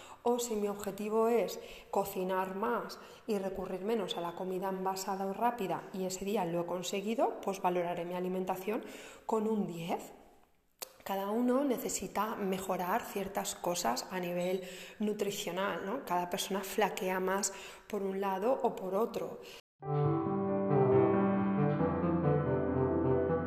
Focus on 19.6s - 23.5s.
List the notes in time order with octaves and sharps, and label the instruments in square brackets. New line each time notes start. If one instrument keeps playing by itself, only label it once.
[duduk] D3 [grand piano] G4
[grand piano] A2
G3
D4
[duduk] D3 [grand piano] G4
[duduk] C3
B2
[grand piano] A2 [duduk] C3
[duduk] B2
[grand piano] G3
D4
[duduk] D3 [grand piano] D4
[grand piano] F2 [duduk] E3
[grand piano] E3 [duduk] F3
[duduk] D3 [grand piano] B3
[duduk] C3 [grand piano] D4
[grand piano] F2
[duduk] C3
[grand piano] E3
[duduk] C3
[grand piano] B3
[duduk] E3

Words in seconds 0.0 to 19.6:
o si mi objetivo es cocinar más y recurrir menos a la comida envasada o rápida y ese día lo he conseguido, pues valoraré mi alimentación con un 10. Cada uno necesita mejorar ciertas cosas a nivel nutricional, ¿no? Cada persona flaquea más por un lado o por otro.